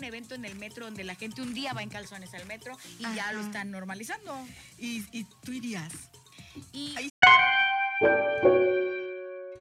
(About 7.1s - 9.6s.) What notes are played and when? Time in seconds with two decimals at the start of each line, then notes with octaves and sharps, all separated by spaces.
7.23 F#5 C6
7.39 G5
8.01 A4 D5 G6
8.43 F#4 C#5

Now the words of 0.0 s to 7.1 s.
evento en el metro donde la gente un día va en calzones al metro y ya lo están normalizando. ¿Y, tú irías? Ahí